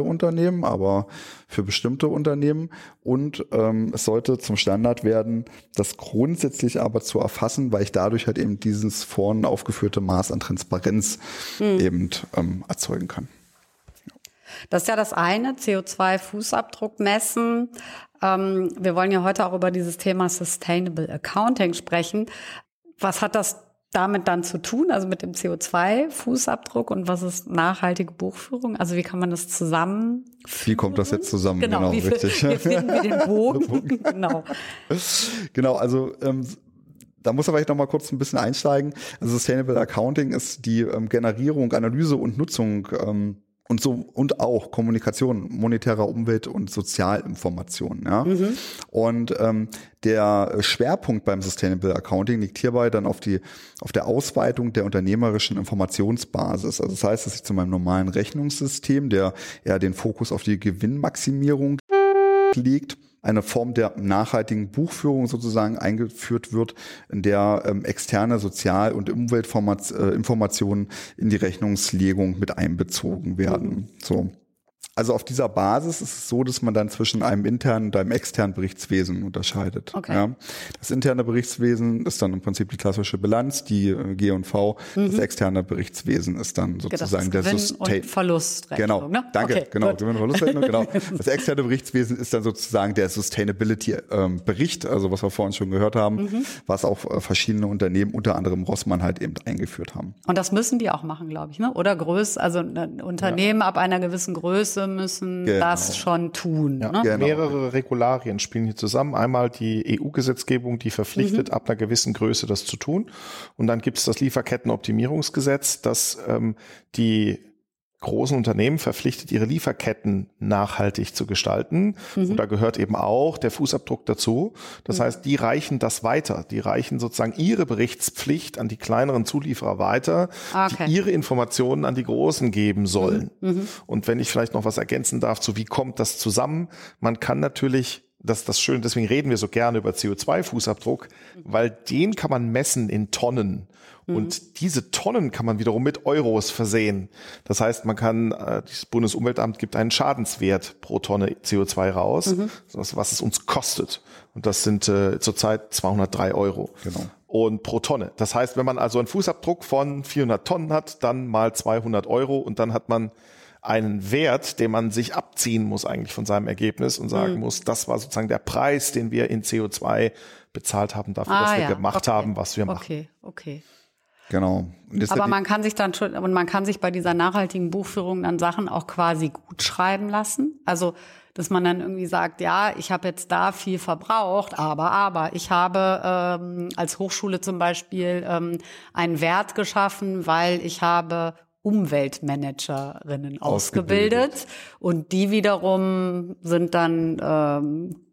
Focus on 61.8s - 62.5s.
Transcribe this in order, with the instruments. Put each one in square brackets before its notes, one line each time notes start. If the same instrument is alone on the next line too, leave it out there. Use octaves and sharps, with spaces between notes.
[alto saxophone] G4
G4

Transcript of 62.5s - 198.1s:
legt, eine Form der nachhaltigen Buchführung sozusagen eingeführt wird, in der ähm, externe Sozial- und Umweltinformationen äh, in die Rechnungslegung mit einbezogen werden. So. Also auf dieser Basis ist es so, dass man dann zwischen einem internen und einem externen Berichtswesen unterscheidet. Okay. Ja. Das interne Berichtswesen ist dann im Prinzip die klassische Bilanz, die äh, G&V. Mhm. Das externe Berichtswesen ist dann sozusagen der Sustain Verlustrechnung. Genau, ne? danke, okay, genau, Gewinn- und Verlustrechnung, genau. Das externe Berichtswesen ist dann sozusagen der Sustainability-Bericht, ähm, also was wir vorhin schon gehört haben, mhm. was auch äh, verschiedene Unternehmen, unter anderem Rossmann halt eben eingeführt haben. Und das müssen die auch machen, glaube ich, ne? Oder Größe, also ein Unternehmen ja. ab einer gewissen Größe müssen genau. das schon tun. Ja, ne? genau. Mehrere Regularien spielen hier zusammen. Einmal die EU-Gesetzgebung, die verpflichtet, mhm. ab einer gewissen Größe das zu tun. Und dann gibt es das Lieferkettenoptimierungsgesetz, das ähm, die großen Unternehmen verpflichtet, ihre Lieferketten nachhaltig zu gestalten. Mhm. Und da gehört eben auch der Fußabdruck dazu. Das mhm. heißt, die reichen das weiter. Die reichen sozusagen ihre Berichtspflicht an die kleineren Zulieferer weiter, ah, okay. die ihre Informationen an die großen geben sollen. Mhm. mhm. Und wenn ich vielleicht noch was ergänzen darf, zu wie kommt das zusammen? Man kann natürlich das ist das Schöne, deswegen reden wir so gerne über CO2-Fußabdruck, weil den kann man messen in Tonnen. Und diese Tonnen kann man wiederum mit Euros versehen. Das heißt, man kann, äh, das Bundesumweltamt gibt einen Schadenswert pro Tonne CO2 raus, was, was es uns kostet. Und das sind äh, zurzeit 203 Euro. Genau. Und pro Tonne. Das heißt, wenn man also einen Fußabdruck von 400 Tonnen hat, dann mal 200 Euro und dann hat man einen Wert, den man sich abziehen muss eigentlich von seinem Ergebnis und sagen muss, das war sozusagen der Preis, den wir in CO2 bezahlt haben dafür, Ah, dass wir ja. gemacht Okay. haben, was wir machen. Okay, okay. Genau. Aber man kann sich dann schon, und man kann sich bei dieser nachhaltigen Buchführung dann Sachen auch quasi gut schreiben lassen. Also, dass man dann irgendwie sagt, ja, ich habe jetzt da viel verbraucht, aber, aber, ich habe ähm, als Hochschule zum Beispiel ähm, einen Wert geschaffen, weil ich habe Umweltmanagerinnen ausgebildet. Ausgebildet. und die wiederum sind dann ähm,